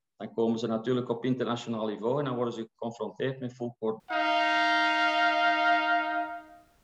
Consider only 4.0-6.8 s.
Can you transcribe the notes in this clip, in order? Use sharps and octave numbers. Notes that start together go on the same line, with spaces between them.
D#4 F5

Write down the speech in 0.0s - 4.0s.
Dan komen ze natuurlijk op internationaal niveau en dan worden ze geconfronteerd met full court